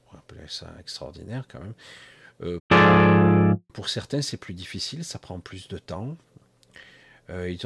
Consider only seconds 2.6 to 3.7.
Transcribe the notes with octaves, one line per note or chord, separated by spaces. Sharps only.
G#2 F3 F4 G#4 A4 D5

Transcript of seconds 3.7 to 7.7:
pour certains, c'est plus difficile, ça prend plus de temps. ils